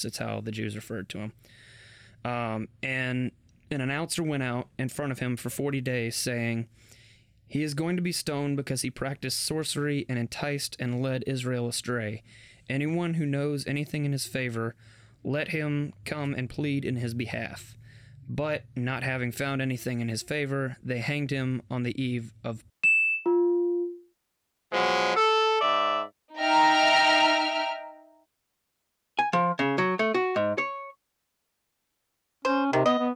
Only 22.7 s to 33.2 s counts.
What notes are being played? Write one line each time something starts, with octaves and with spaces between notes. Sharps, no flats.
E7
F4
B2 F3 F#3 G#3
A4
G#2 D5 E5
D#4 E5 G5 A#5 F6
G#5
F3
C#3
F#3
A3
F#4
G#2
C#5
C#4 C5
C3 D#3
B3 D#5
B3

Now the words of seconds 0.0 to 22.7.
It's how the Jews referred to him. Um, and an announcer went out in front of him for 40 days saying, He is going to be stoned because he practiced sorcery and enticed and led Israel astray. Anyone who knows anything in his favor, let him come and plead in his behalf. But not having found anything in his favor, they hanged him on the eve of